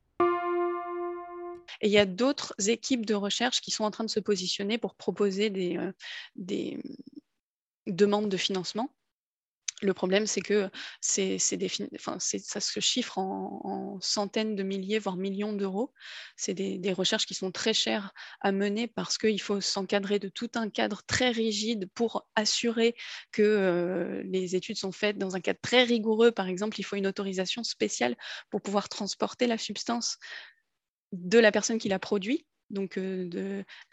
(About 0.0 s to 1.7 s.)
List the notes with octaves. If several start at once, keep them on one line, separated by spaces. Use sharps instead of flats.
F4 D6